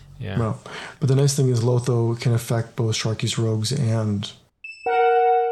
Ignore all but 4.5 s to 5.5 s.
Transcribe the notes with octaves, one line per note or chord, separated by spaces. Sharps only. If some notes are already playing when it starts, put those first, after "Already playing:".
E7
A#4 F#5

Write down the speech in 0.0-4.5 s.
Yeah. No, but the nice thing is Lotho can affect both Sharkey's rogues and